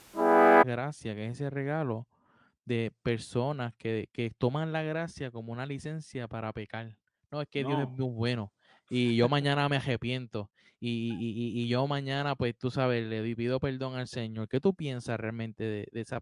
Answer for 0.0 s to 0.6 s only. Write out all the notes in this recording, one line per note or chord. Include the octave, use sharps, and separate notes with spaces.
G3 B3 E4 G#4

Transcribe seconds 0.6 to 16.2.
gracia, que es ese regalo de personas que, toman la gracia como una licencia para pecar? No, es que Dios es muy bueno. Y yo mañana me arrepiento. Y, y, yo mañana, pues tú sabes, le pido perdón al Señor. ¿Qué tú piensas realmente de, de esa